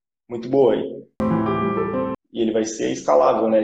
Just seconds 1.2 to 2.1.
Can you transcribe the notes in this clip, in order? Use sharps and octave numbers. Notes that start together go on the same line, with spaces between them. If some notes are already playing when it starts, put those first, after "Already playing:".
Already playing: A2 E3 C4 G4
E3
G4
G3
A4
C4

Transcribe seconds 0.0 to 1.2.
muito boa e,